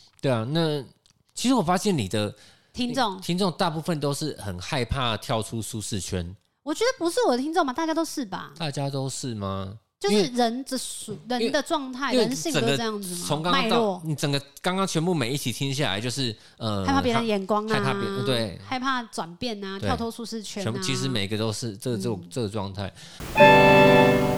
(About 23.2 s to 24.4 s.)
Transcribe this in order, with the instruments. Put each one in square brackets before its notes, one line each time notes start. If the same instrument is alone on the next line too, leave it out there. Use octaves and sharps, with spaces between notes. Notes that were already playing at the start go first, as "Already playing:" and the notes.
[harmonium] B2 [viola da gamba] D3 G3 C4 [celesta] D5 D#7 [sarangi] A5